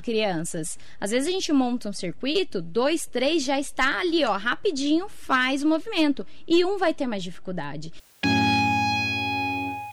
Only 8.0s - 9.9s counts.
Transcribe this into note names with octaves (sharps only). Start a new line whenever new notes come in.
F#2 A2 G#5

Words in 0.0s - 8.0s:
crianças. Às vezes a gente monta um circuito, dois, três já está ali, ó, rapidinho faz o movimento. E um vai ter mais dificuldade.